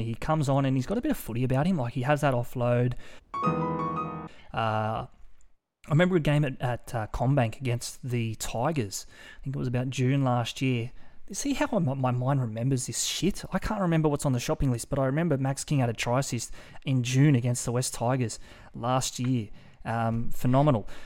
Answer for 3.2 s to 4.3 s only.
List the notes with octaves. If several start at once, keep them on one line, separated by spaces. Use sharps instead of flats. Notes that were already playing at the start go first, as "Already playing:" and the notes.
C#6
E2 D#3 G#3 B3 D#6
B5
C#6
D#6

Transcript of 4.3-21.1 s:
Uh, I remember a game at, at uh, CommBank against the Tigers. I think it was about June last year. See how my mind remembers this shit? I can't remember what's on the shopping list, but I remember Max King had a try assist in June against the West Tigers last year. Um, phenomenal.